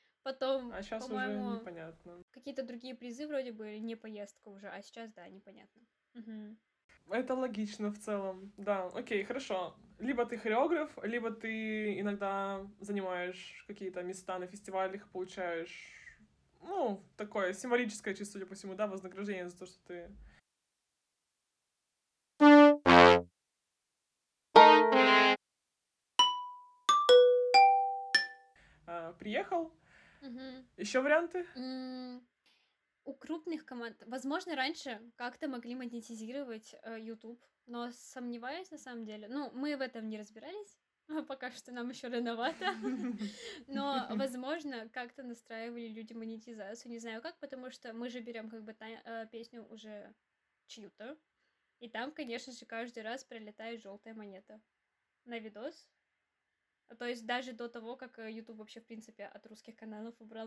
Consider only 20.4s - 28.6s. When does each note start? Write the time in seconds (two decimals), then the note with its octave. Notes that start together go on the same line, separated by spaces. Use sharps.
22.41 D4
22.86 F2
24.56 A3 D#4 A#4
24.93 G#3 C4
26.19 B5
26.89 D6
27.09 B4
27.54 G5
28.15 A6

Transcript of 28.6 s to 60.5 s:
э, приехал. Угу. Еще варианты? М- у крупных команд, возможно, раньше как-то могли монетизировать э, YouTube, но сомневаюсь на самом деле. Ну, мы в этом не разбирались. Пока что нам еще рановато. Но, возможно, как-то настраивали люди монетизацию. Не знаю как, потому что мы же берем как бы та- э, песню уже чью-то. И там, конечно же, каждый раз прилетает желтая монета на видос. То есть даже до того, как э, YouTube вообще, в принципе, от русских каналов убрал